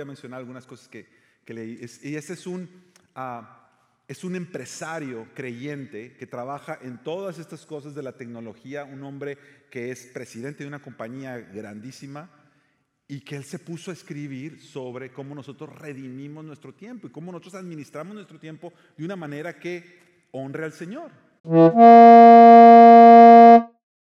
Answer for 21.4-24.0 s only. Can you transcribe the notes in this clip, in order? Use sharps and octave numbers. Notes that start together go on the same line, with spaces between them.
E3
A#3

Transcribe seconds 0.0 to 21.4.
mencionar algunas cosas que, leí. y este es un, ah, es un empresario creyente que trabaja en todas estas cosas de la tecnología, un hombre que es presidente de una compañía grandísima y que él se puso a escribir sobre cómo nosotros redimimos nuestro tiempo y cómo nosotros administramos nuestro tiempo de una manera que honre al Señor.